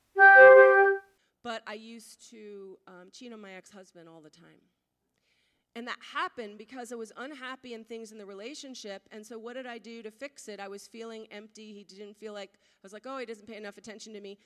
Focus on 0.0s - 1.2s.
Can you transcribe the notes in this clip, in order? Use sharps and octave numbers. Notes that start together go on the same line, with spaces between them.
G4
C5
G4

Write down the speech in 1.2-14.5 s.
but I used to um, cheat on my ex husband all the time. And that happened because I was unhappy in things in the relationship. And so, what did I do to fix it? I was feeling empty. He didn't feel like, I was like, oh, he doesn't pay enough attention to me.